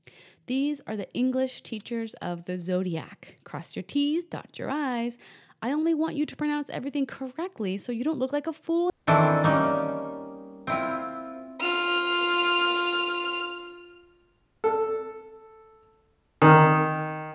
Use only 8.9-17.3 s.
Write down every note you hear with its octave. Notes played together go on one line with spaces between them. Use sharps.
D#3 E3 C4 D4 E4 A4
G3 A#3 C#4 D#4
C4 E4 F4
F4 F6
A4
D#3